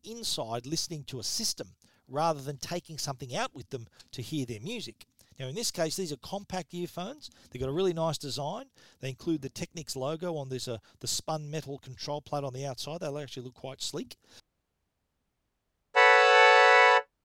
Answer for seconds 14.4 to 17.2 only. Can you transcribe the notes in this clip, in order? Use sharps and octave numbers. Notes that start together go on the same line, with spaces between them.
A4 B4 C#5 F#5 A5 B5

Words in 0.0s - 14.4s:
inside listening to a system rather than taking something out with them to hear their music. Now, in this case, these are compact earphones. They've got a really nice design. They include the Technics logo on this, uh, the spun metal control plate on the outside. They actually look quite sleek.